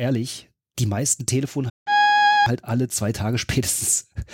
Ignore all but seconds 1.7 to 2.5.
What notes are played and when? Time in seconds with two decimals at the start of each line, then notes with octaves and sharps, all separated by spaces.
1.90 G#5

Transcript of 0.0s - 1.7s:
ehrlich, die meisten Telefone